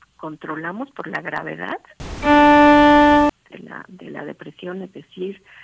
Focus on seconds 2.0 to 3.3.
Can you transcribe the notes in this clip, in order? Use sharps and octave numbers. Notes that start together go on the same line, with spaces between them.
D4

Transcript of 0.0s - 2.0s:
controlamos por la gravedad